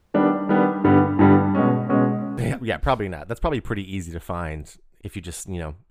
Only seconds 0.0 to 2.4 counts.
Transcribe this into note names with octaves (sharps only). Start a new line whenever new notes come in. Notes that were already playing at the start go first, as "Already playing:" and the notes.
D#3 G3 B3 D4
D#3 G3 B3 D4
G2 D3 G3 B3
G2 D3 G3 B3
B2 G#3 C#4
B2 G#3 C#4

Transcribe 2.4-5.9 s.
yeah, yeah, probably not. That's probably pretty easy to find if you just, you know,